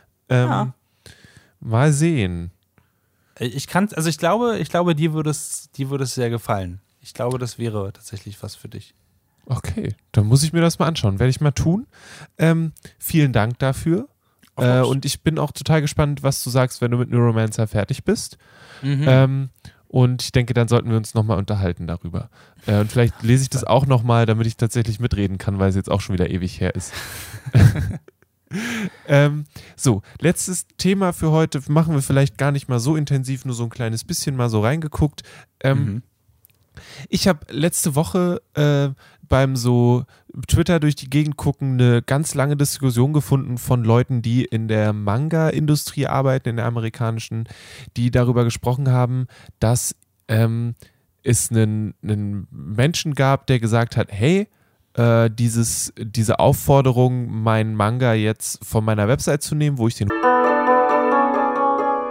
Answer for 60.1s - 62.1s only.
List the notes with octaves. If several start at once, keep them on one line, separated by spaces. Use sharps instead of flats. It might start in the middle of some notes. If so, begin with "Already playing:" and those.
Already playing: E4 A4 D5
B3
D4 A4 D5
B3
D4 A4 D5
C#4
G#4 D5
C#4
G#4 D5